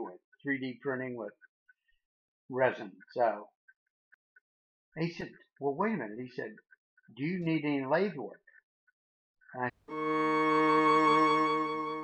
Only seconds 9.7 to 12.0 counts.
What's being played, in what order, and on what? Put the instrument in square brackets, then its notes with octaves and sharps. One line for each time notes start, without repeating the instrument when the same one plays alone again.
[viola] D#3 C#6